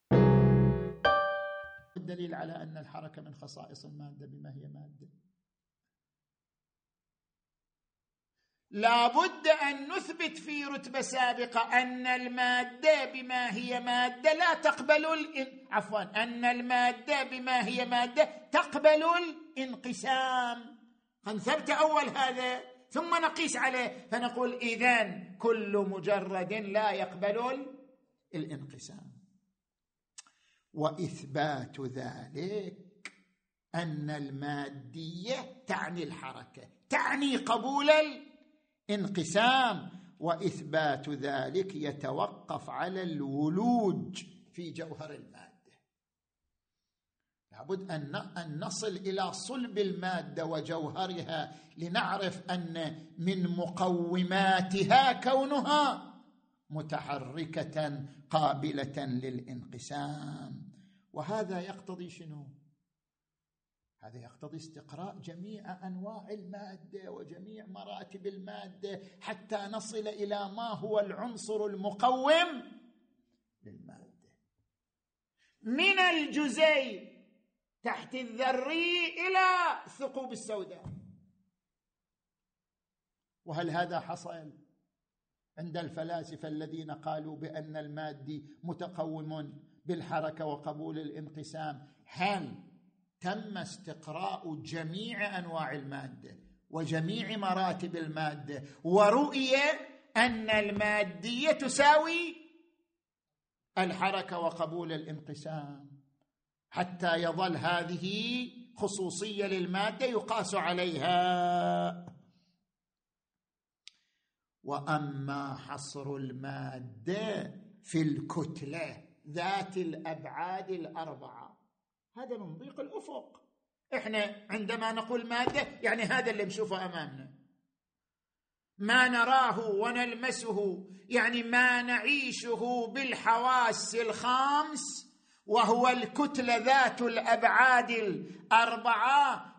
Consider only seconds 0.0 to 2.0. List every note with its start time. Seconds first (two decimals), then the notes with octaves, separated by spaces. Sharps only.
0.11 C2 E3 F#3 G#4
1.05 D5 G5 D6 G6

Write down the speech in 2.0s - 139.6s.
الدليل على أن الحركة من خصائص المادة بما هي مادة؟ لابد أن نثبت في رتبة سابقة أن المادة بما هي مادة لا تقبل الإن... عفوا أن المادة بما هي مادة تقبل الانقسام. فنثبت أول هذا ثم نقيس عليه فنقول اذا كل مجرد لا يقبل الانقسام. وإثبات ذلك أن المادية تعني الحركة تعني قبول الانقسام. وإثبات ذلك يتوقف على الولوج في جوهر الماده لابد أن نصل إلى صلب المادة وجوهرها لنعرف أن من مقوماتها كونها متحركة قابلة للانقسام. وهذا يقتضي شنو؟ هذا يقتضي استقراء جميع أنواع المادة وجميع مراتب المادة حتى نصل إلى ما هو العنصر المقوم للمادة. من الجزيء تحت الذري إلى الثقوب السوداء. وهل هذا حصل عند الفلاسفة الذين قالوا بأن المادي متقوم بالحركة وقبول الانقسام؟ هل تم استقراء جميع أنواع المادة وجميع مراتب المادة ورؤي أن المادية تساوي الحركة وقبول الانقسام؟ حتى يظل هذه خصوصية للمادة يقاس عليها. وأما حصر المادة في الكتلة ذات الأبعاد الأربعة هذا من ضيق الأفق. إحنا عندما نقول مادة يعني هذا اللي نشوفه أمامنا. ما نراه ونلمسه يعني ما نعيشه بالحواس الخامس وهو الكتله ذات الأبعاد الأربعة